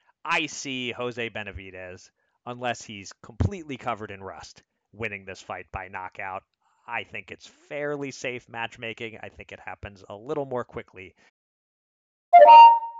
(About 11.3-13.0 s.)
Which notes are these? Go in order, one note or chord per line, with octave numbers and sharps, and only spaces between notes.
F5
D5
A#5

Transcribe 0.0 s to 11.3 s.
I see Jose Benavidez, unless he's completely covered in rust, winning this fight by knockout. I think it's fairly safe matchmaking. I think it happens a little more quickly